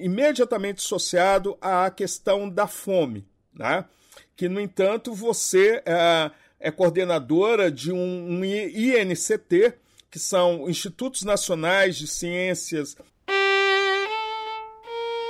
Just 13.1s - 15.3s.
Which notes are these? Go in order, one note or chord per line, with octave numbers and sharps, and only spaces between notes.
G4
A4
A#4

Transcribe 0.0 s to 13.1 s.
imediatamente associado à questão da fome. Né? Que, no entanto, você. Ah, é coordenadora de um, um INCT, que são Institutos Nacionais de Ciências